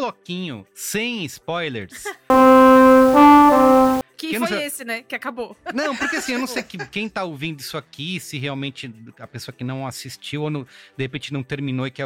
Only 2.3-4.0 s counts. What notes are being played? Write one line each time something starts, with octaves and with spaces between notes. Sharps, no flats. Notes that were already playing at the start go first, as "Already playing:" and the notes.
Already playing: C4
D4
C4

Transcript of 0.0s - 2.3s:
bloquinho sem spoilers.